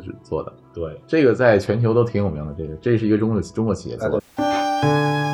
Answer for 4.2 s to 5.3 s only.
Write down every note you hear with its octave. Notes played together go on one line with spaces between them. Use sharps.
D4 G5
D3 G#5